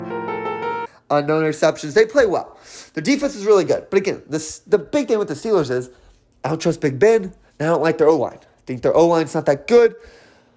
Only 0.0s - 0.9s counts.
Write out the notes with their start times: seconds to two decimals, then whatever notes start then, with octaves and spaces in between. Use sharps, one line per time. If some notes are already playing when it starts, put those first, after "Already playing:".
Already playing: A2 F3
0.10 A#4
0.28 A4
0.45 A4
0.62 A#4